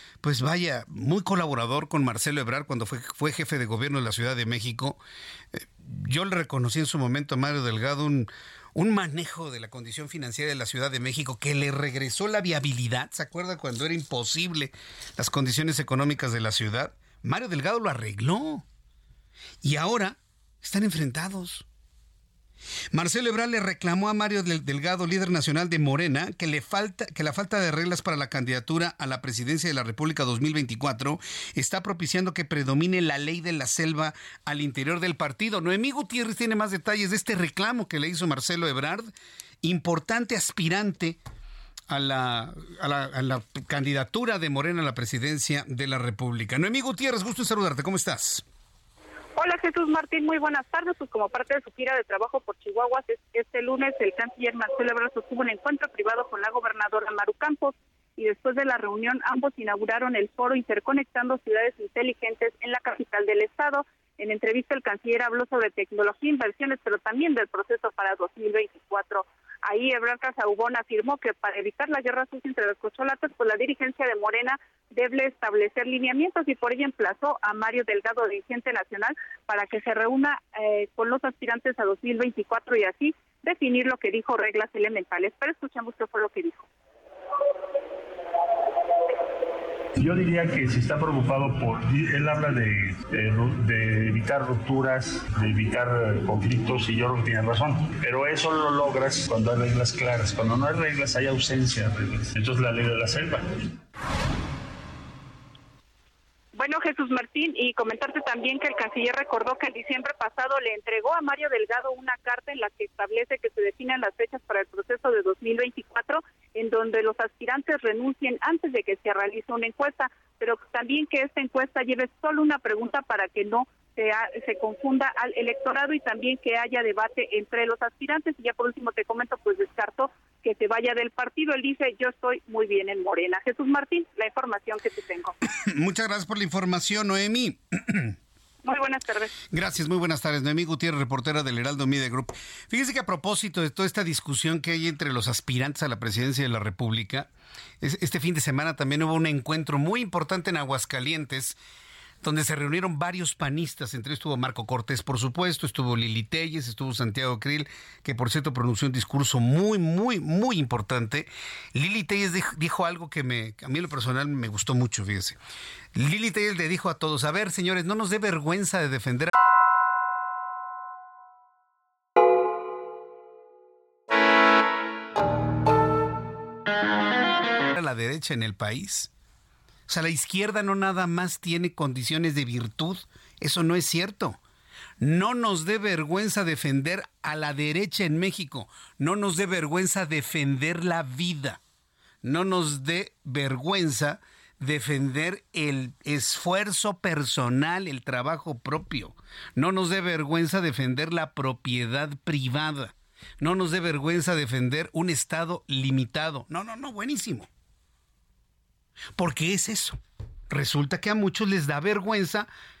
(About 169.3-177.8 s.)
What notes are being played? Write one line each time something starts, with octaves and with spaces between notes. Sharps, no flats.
F#5 B5 C6 E6 F#6
F#4 A4 B4 F5 G#5 C6
A3 C#4 E4 A#4 B4
A#1 D#2 G3 D4 G#4
D#3 A4 D#5 A5
G#3
G#2
G#3
B3
F4
A#3
C#3